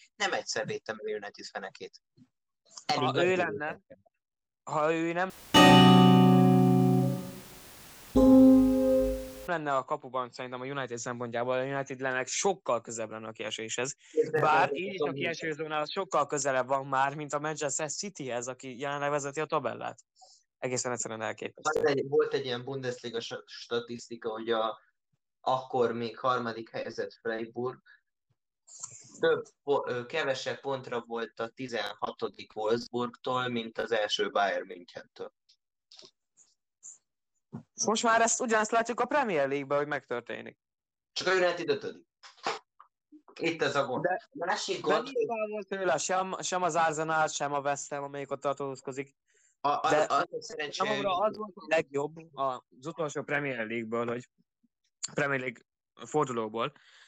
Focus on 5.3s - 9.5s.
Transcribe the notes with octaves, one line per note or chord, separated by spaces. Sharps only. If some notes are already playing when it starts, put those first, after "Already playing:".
C3 F#3 D4 G4 D#5
G#1 C4 G#4 C5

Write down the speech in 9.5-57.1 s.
lenne a kapuban, szerintem a United szempontjából, a United lenne sokkal közebb lenne a kieséshez. Bár így is a kieső zónához sokkal közelebb van már, mint a Manchester Cityhez, aki jelenleg vezeti a tabellát. Egészen egyszerűen elképesztő. Volt egy, volt egy ilyen Bundesliga statisztika, hogy a, akkor még harmadik helyezett Freiburg több, kevesebb pontra volt a 16. Wolfsburgtól, mint az első Bayern Münchentől. Most már ezt ugyanezt látjuk a Premier League-ben, hogy megtörténik. Csak a United ötödik. Itt az a gond. De- Másik De gond, nincs távol tőle sem, sem az Arsenal, sem a West Ham, amelyik ott tartózkodik. a, a, de- a, a Számomra az volt a legjobb az utolsó Premier League-ből, hogy Premier League fordulóból,